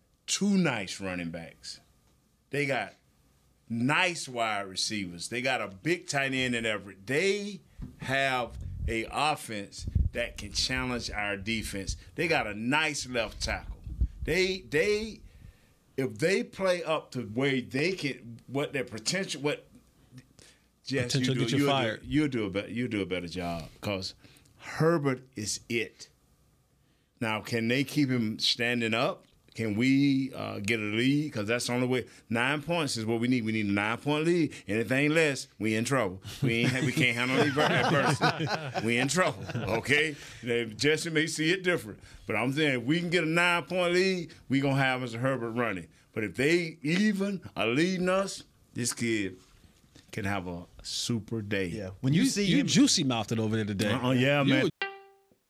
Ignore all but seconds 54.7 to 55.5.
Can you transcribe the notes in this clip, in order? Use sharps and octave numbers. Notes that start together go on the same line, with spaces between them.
G4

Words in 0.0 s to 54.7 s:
two nice running backs. They got nice wide receivers. They got a big tight end in Everett. They have a offense that can challenge our defense. They got a nice left tackle. They they if they play up to where they can what their potential what Jess, Potential you get do, you you'll fired. Do, you'll do a better you do a better job because Herbert is it. Now, can they keep him standing up? Can we uh, get a lead? Because that's the only way. Nine points is what we need. We need a nine point lead. Anything less, we in trouble. We ain't, we can't handle adversity. We in trouble. Okay, Now, Jesse may see it different, but I'm saying if we can get a nine point lead, we gonna have Mr. Herbert running. But if they even are leading us, this kid can have a super day. Yeah, when you, see you him, juicy mouthed it over there today. Oh yeah, You- man.